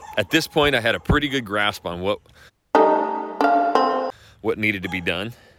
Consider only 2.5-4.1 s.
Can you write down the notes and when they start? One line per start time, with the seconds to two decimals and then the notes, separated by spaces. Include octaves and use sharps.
2.75 G3 A3 D#4
3.41 D4 F5
3.75 C4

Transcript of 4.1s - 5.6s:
what needed to be done,